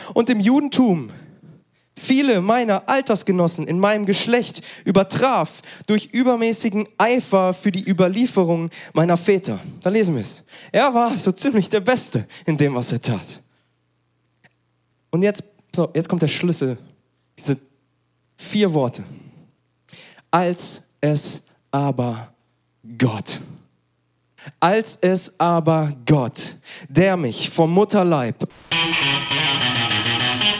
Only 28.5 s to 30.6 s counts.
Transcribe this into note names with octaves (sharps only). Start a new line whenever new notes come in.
E3
C#3
C#3
D#3
C#3
B2
A#2
G#2
A#2
B2
G#3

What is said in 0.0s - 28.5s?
Und im Judentum viele meiner Altersgenossen in meinem Geschlecht übertraf durch übermäßigen Eifer für die Überlieferung meiner Väter. Da lesen wir es. Er war so ziemlich der Beste in dem, was er tat. Und jetzt, so, jetzt kommt der Schlüssel. Diese vier Worte. Als es aber Gott als es aber Gott, der mich vom Mutterleib